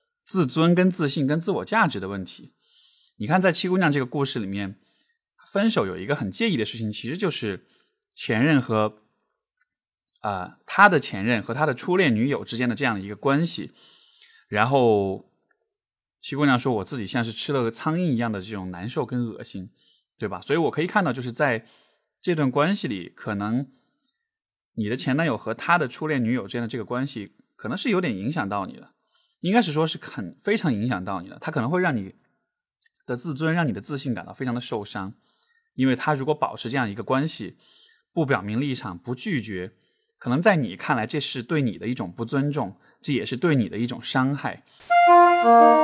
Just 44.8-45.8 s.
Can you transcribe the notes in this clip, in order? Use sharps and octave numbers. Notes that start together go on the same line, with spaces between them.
F5
F4
F5
A#3
D#4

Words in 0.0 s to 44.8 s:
自尊、跟自信、跟自我价值的问题。你看，在七姑娘这个故事里面，分手有一个很介意的事情，其实就是前任和啊他的前任和他的初恋女友之间的这样的一个关系。然后七姑娘说：“我自己像是吃了个苍蝇一样的这种难受跟恶心，对吧？”所以我可以看到，就是在这段关系里，可能你的前男友和他的初恋女友之间的这个关系，可能是有点影响到你了，应该是说是很非常影响到你了，他可能会让你。的自尊让你的自信感到非常的受伤，因为他如果保持这样一个关系，不表明立场，不拒绝，可能在你看来这是对你的一种不尊重，这也是对你的一种伤害，